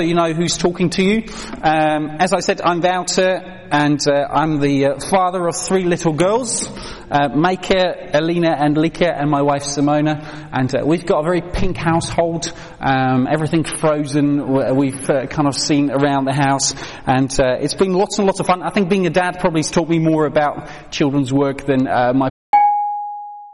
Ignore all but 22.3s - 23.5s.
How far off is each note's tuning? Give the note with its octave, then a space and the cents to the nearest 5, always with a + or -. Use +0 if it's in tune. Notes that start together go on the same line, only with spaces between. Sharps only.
G#5 -10